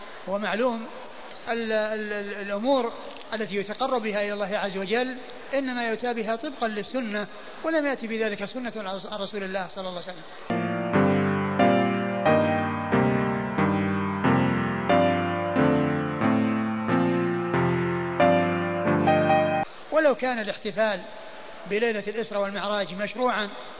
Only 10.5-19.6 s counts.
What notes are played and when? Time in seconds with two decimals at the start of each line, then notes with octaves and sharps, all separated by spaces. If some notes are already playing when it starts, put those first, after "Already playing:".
Already playing: A2 F3 A#3 D5 F5
10.93 G2 D3 G3 C4
11.59 A#2 G3 C4 D5 F5
12.26 G2 D#3 A#3 D#5 G5
12.92 D2 C3 G3 A#3
13.58 G2 D#3 G3
14.24 F2 C3 G3 A#3
14.89 G2 F3 C4 D5 F5
15.56 F2 D3 A3 C4
16.21 A2 A3 C4
16.88 A#2 F3 C4
17.53 F2 C3 F3
18.19 G2 F3 C4 D5 F5
18.85 G2 D3 F3 A3
19.07 D#5 G5
19.29 D#5 G5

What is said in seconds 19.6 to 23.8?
ولو كان الاحتفال بليلة الإسراء والمعراج مشروعا